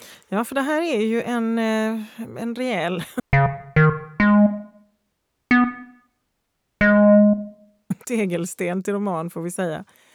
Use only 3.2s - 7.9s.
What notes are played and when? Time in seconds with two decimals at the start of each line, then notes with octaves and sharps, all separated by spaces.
3.33 C#3
3.76 D#3
4.20 G#3
5.51 B3
6.81 G#3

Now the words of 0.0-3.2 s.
Ja, för det här är ju en, eh, en rejäl